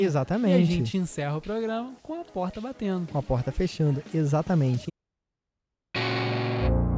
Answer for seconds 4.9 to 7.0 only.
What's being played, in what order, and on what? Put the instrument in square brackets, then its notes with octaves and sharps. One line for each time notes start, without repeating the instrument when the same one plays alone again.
[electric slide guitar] A#2 C#4 F#4
[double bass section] A#1 F2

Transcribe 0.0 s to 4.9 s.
Exatamente. E a gente encerra o programa com a porta batendo. Com a porta fechando, exatamente.